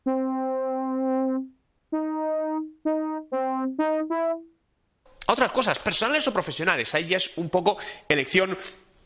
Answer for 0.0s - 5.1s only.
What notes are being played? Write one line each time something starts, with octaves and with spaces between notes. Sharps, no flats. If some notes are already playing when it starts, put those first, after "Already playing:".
C4
D#4
D#4
C4
D#4
E4